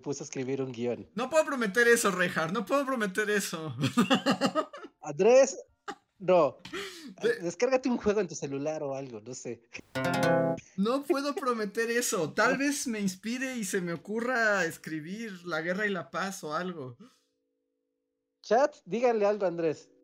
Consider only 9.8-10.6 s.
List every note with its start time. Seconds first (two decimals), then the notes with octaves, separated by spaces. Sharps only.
9.95 C3
10.04 F3
10.14 G#3
10.23 E3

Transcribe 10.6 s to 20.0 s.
No puedo prometer eso. Tal vez me inspire y se me ocurra escribir La Guerra y la Paz o algo. Chat, díganle algo a Andrés.